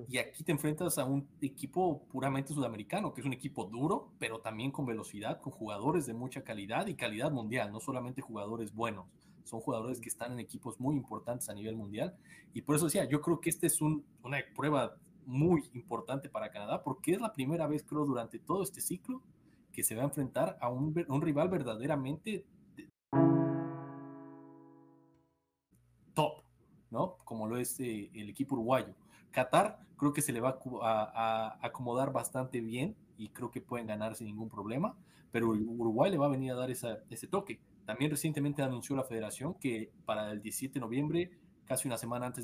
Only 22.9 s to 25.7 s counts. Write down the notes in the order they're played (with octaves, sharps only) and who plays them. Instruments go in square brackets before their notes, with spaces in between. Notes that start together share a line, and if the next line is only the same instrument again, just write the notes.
[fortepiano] C#3 E3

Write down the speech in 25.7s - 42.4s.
top. ¿No? Como lo es eh, el equipo uruguayo. Qatar creo que se le va a, acomodar bastante bien y creo que pueden ganar sin ningún problema, pero Uruguay le va a venir a dar ese toque. También recientemente anunció la federación que para el 17 de noviembre, casi una semana antes